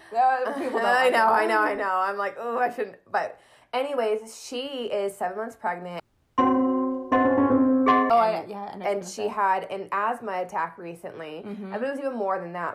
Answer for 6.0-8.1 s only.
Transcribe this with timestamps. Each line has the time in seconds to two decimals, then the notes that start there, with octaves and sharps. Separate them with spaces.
6.38 C4 C#4 F#4 C#5 F#5 C6
7.12 C4 C5 D#5 F#5 C6
7.25 C#4
7.38 C#4
7.50 C4
7.86 G#4 D#5 F#5 C6